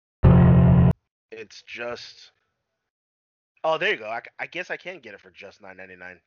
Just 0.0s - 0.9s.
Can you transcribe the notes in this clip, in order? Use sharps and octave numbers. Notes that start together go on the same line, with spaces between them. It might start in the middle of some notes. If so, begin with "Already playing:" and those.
D#1 F2 C3 F3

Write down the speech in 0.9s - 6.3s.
It's just. Oh, there you go. I guess I can get it for just nine ninety nine.